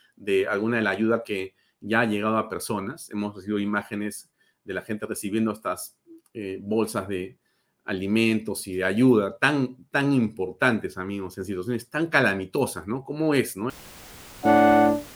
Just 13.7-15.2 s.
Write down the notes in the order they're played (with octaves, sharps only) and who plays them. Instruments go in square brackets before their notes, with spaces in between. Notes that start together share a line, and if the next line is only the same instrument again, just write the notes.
[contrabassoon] A2 [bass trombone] D4 [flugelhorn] F#5